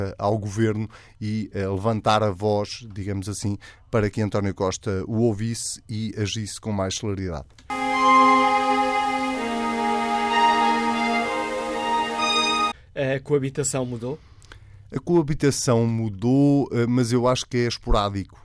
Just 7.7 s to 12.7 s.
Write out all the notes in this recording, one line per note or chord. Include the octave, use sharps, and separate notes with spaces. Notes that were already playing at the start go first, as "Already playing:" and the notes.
Already playing: C4 G#4
C6
A#3 D#4 G#4
A#5
G#5
F5
A#3 D#4 G#4 C5
A#5
D#6